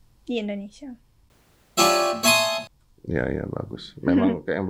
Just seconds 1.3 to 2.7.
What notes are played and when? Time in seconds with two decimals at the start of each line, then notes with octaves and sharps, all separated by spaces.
1.77 C#4 D4 F4 G4 C#5 E5
2.23 C#5 E5 G#5 A5 C6 D#6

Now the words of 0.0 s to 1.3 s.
Di Indonesia.